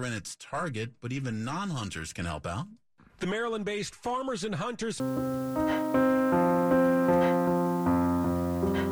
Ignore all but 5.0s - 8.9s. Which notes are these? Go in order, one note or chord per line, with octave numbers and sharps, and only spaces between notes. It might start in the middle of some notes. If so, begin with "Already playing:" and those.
Already playing: C3 C4
C4
D#4
C4
F3
C4
F3
F3
F2
F2
G3